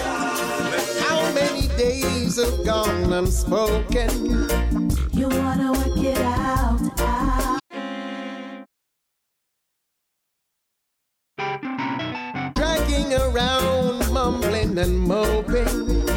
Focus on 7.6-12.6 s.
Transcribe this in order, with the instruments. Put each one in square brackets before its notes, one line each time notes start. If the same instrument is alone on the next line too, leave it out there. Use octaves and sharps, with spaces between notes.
[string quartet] G#3 C4 C#4 F4
[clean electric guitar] C#2 G4 G#4 G5 B5
C4 D4
C2 A#2 C4 C#4 A#5 B5
F#2 B2 D#4 E5
B3 A5
F#2 C#3 C4 D4 F#5